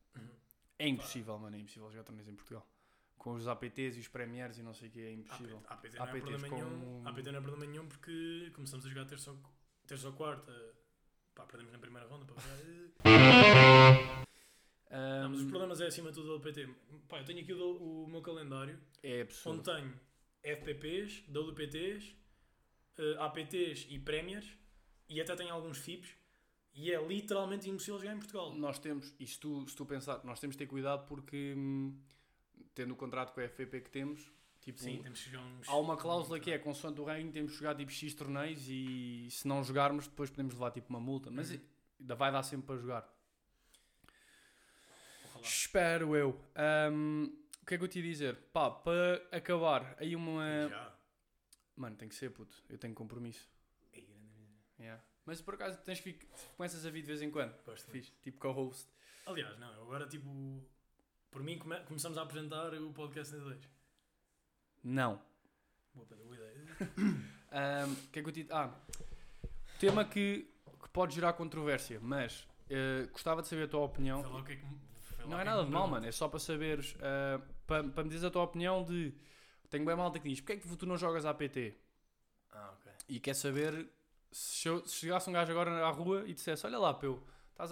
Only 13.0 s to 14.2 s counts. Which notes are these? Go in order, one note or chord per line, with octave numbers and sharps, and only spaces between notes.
A2
C3
B3
G#3
C3